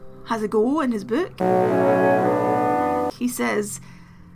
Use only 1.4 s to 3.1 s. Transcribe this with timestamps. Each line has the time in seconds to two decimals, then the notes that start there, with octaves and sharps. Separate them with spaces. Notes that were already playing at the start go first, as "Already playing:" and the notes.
Already playing: B1 A2 F#3
1.69 C#4 E4
2.20 B3 D4
2.70 F#2 E3